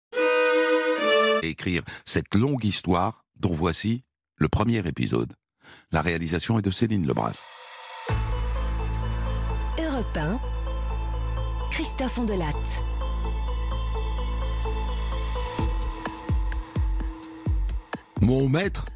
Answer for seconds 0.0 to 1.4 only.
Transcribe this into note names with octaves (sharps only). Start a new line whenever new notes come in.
D#4 B4
A3 D5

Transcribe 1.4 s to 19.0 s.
à écrire cette longue histoire dont voici le premier épisode. La réalisation est de Céline Lebras. Europe 1, Christophe Ondelatte. Mon maître,